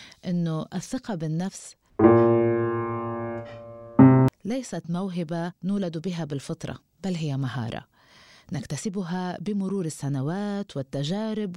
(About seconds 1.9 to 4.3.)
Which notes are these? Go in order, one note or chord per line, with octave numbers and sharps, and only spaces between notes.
A2
A#2
C3